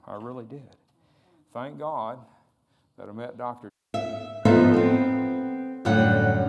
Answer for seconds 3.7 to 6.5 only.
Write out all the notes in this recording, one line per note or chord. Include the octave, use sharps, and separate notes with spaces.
E5
F3 B3 D#4 A4 C5 E5
B3 C4
F#2 A2 D3 G3 F#5 G5